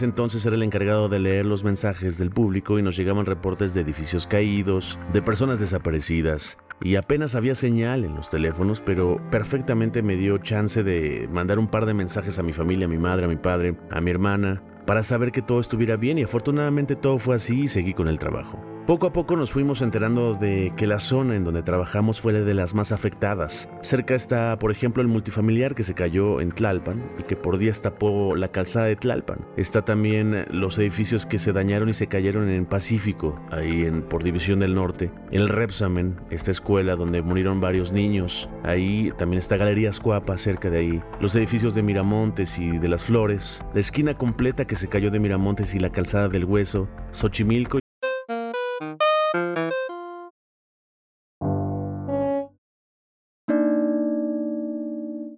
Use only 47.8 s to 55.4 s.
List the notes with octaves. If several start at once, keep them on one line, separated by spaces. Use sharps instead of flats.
C5
A#3
B4
D#3
D#5
F3
E3
C5
F4
G1 G2
C#4
A#3 D4 D#4 D5